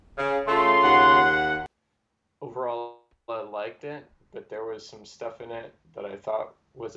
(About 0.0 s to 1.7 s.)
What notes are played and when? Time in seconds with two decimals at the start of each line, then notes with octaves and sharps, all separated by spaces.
0.18 C#3
0.48 C#3 A3 F4 C6
0.84 D#2 F#5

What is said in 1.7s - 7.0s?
overall I liked it, but there was some stuff in it that I thought was